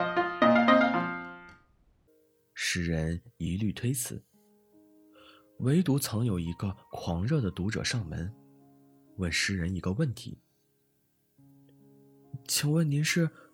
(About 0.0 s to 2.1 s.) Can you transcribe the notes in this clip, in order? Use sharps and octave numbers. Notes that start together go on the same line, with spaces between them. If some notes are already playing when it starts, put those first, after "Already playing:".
Already playing: F3 D#5
F4
A#2 D#5
F5
C4 D#5
F5
F3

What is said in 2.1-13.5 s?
诗人一律推辞。唯独曾有一个狂热的读者上门，问诗人一个问题：“请问您是？”